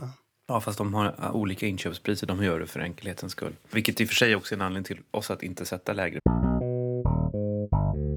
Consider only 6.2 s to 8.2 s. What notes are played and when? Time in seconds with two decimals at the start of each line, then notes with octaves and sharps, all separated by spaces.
6.25 A#1
6.42 B1
6.61 B2
7.04 D#1
7.34 G#2
7.72 G1
7.93 D2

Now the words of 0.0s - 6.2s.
Va? Ja, fast de har olika inköpspriser. De gör det för enkelhetens skull. Vilket i och för sig också är en anledning till oss att inte sätta lägre